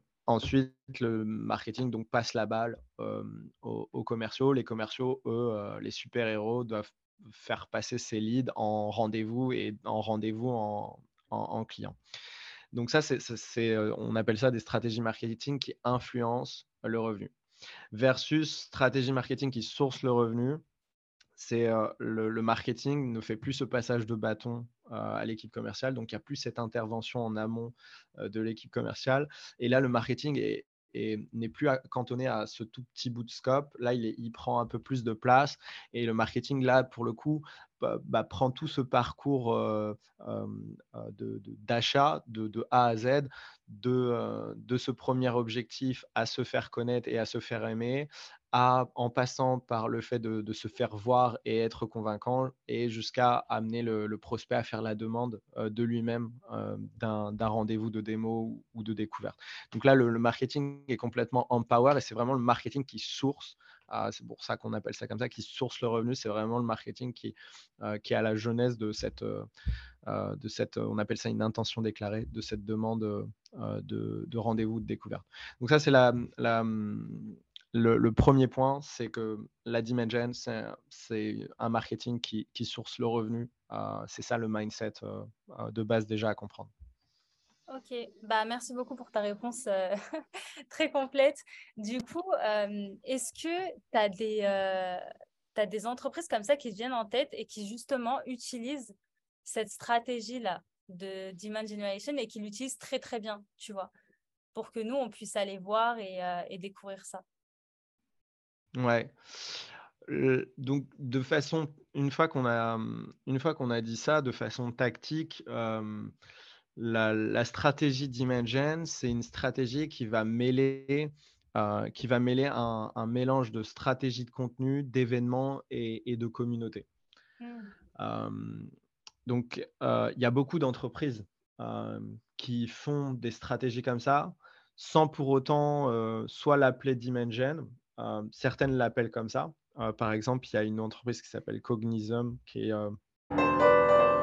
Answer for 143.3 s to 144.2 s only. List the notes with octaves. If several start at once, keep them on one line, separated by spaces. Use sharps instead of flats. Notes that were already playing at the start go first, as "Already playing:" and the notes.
Already playing: E1 D2 D3
C5
B4 D5
D5
C5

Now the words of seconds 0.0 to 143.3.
Ensuite, le marketing donc, passe la balle aux, commerciaux. Les commerciaux, eux, les super-héros, doivent faire passer ces leads en rendez-vous et en rendez-vous en, en, client. Donc ça, c'est, on appelle ça des stratégies marketing qui influencent le revenu. Versus stratégie marketing qui source le revenu, c'est le, marketing ne fait plus ce passage de bâton à l'équipe commerciale, donc il n'y a plus cette intervention en amont de l'équipe commerciale. Et là, le marketing est, n'est plus cantonné à ce tout petit bout de scope. Là, il, prend un peu plus de place. Et le marketing, là, pour le coup, bah, bah, prend tout ce parcours d'achat de, de, A à Z, de, de ce premier objectif à se faire connaître et à se faire aimer, en passant par le fait de, se faire voir et être convaincant, et jusqu'à amener le, prospect à faire la demande euh, de lui-même euh, d'un rendez-vous de démo ou, de découverte. Donc là, le, marketing est complètement empower et c'est vraiment le marketing qui source. Ah, c'est pour ça qu'on appelle ça comme ça, qui source le revenu. C'est vraiment le marketing qui, euh, qui est à la jeunesse de cette, de cette, on appelle ça une intention déclarée, de cette demande de, de rendez-vous de découverte. Donc ça, c'est la le, premier point, c'est que la Dimension, c'est un marketing qui, source le revenu. Euh, c'est ça le mindset euh, euh, de base déjà à comprendre. Ok, bah, merci beaucoup pour ta réponse très complète. Du coup, est-ce que tu as, des, entreprises comme ça qui viennent en tête et qui justement utilisent cette stratégie-là de Demand Generation et qui l'utilisent très très bien, tu vois, pour que nous, on puisse aller voir et découvrir ça? Ouais. donc de façon une fois qu'on a, une fois qu'on a dit ça, de façon tactique, la stratégie d'Imagen, c'est une stratégie qui va mêler, qui va mêler un mélange de stratégie de contenu, d'événements et de communauté. Mmh. donc il y a beaucoup d'entreprises, qui font des stratégies comme ça, sans pour autant, soit l'appeler Dimension certaines l'appellent comme ça. par exemple, il y a une entreprise qui s'appelle Cognism, qui est,